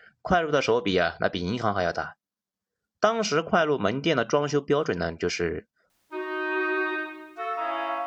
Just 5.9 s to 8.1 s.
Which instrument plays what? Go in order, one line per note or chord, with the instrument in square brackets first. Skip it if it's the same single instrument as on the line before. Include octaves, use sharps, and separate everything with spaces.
[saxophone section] D#4 [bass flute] F#4
[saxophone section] F#4 A4 [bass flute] F5
[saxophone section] C#4 D#4 E4